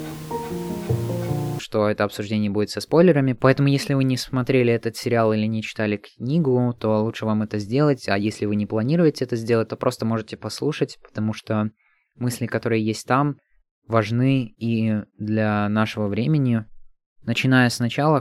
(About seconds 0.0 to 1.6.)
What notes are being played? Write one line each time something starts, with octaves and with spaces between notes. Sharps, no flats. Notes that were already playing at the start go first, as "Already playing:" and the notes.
Already playing: D#3 A#3 C6
D#3
A#3 A#5
F3
G#3
A#2
F3 C5
D3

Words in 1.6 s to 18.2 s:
что это обсуждение будет со спойлерами, поэтому если вы не смотрели этот сериал или не читали книгу, то лучше вам это сделать, а если вы не планируете это сделать, то просто можете послушать, потому что мысли, которые есть там, важны и для нашего времени. Начиная с начала,